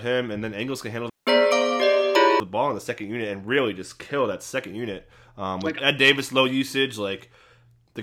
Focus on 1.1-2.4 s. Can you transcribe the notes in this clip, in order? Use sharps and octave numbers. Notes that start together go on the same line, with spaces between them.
B3 G#4 C5 D5 A#5 B6
F5 D6 D7
G4 D5 D#5
E4 F4 G#4 C#5 A#5 B5